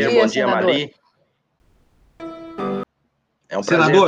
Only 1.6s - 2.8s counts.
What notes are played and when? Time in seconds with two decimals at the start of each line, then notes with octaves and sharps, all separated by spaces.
2.20 E4
2.58 D3 G3 B3 D6 D#6